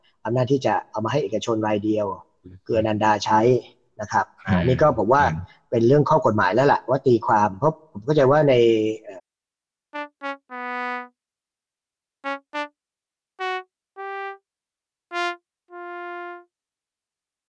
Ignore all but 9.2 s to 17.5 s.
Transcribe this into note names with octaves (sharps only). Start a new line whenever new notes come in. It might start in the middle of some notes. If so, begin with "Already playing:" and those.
D4
C#4
B3
C#4
D4
F#4
G4
F4
F4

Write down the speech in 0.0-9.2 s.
อำนาจที่จะเอามาให้เอกชนรายเดียวเกือนันดาใช้นะครับอันนี้ก็ผมว่าเป็นเรื่องข้อกฎหมายแล้วแหละว่าตีความเพราะผมเข้าใจว่าใน